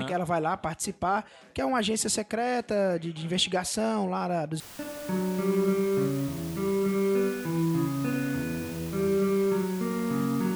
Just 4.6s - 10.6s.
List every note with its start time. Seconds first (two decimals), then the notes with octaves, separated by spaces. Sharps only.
4.79 D4
5.09 F#3
5.38 G3
5.68 G3
5.97 C#3
6.27 E2
6.57 G3
6.86 G3
7.15 B3
7.45 E3
7.74 C#3
8.04 B3
8.34 E2
8.63 E2
8.93 G3
9.22 G3
9.52 F#3
9.81 A#3
10.10 C#3
10.40 F#3